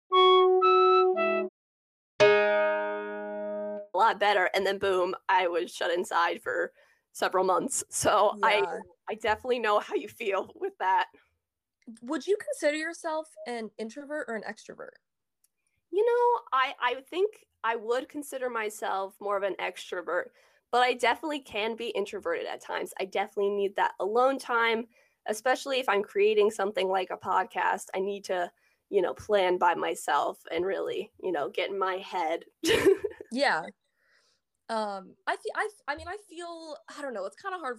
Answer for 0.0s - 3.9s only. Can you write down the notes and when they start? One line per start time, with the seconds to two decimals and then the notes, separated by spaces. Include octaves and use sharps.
0.11 F#4 C#6
0.61 F#4 E6
1.15 G#3 E4 F#4 E5
2.20 G#3 D#4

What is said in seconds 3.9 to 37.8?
lot better. And then, boom, I was shut inside for several months. So I, I definitely know how you feel with that. would you consider yourself an introvert or an extrovert You know, I I think I would consider myself more of an extrovert, but I definitely can be introverted at times. I definitely need that alone time, especially if I'm creating something like a podcast. I need to, you know, plan by myself and really, you know, get in my head. yeah um i feel I, I mean i feel i don't know it's kind of hard